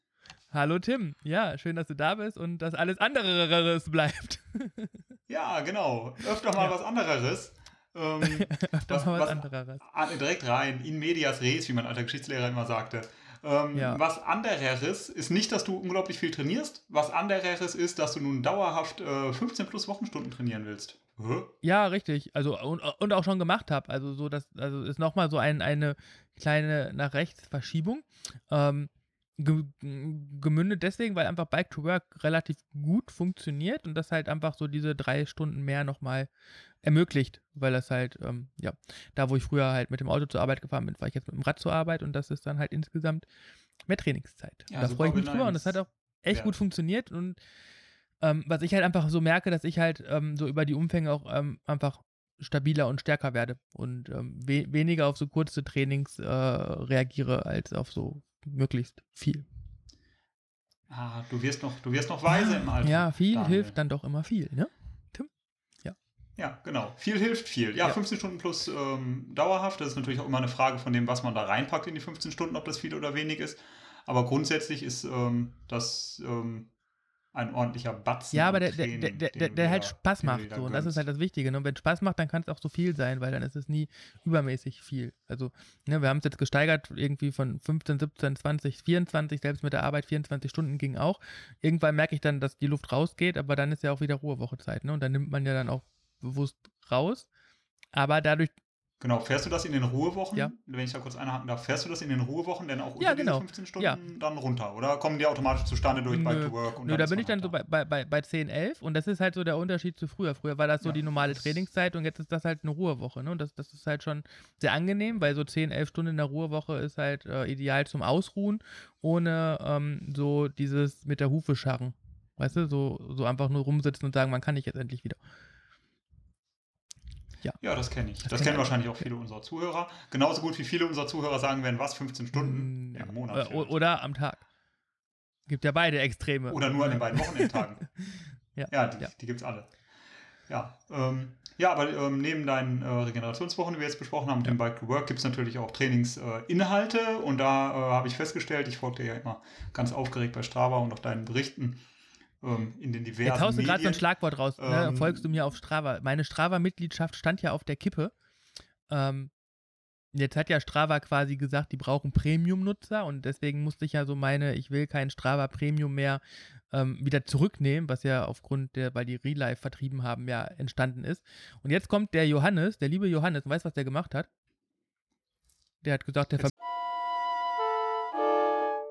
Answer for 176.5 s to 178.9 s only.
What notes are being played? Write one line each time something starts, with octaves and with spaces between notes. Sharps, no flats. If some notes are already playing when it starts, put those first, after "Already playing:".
F5 B5
A4
D#4 F4 A4 D5 G#5